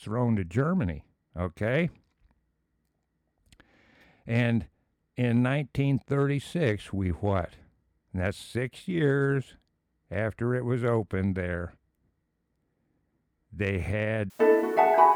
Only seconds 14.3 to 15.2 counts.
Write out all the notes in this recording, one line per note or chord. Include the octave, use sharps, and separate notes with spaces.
D4 E4 A4 D#5
F#4
G#4 E5 F#5 A5
F#4 G#5 B5